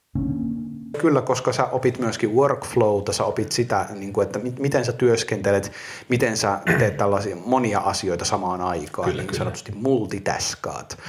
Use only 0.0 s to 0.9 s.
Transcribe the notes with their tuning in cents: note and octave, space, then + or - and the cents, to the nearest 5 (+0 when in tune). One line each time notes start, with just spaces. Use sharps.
D3 +0 A#3 +0 C#4 -15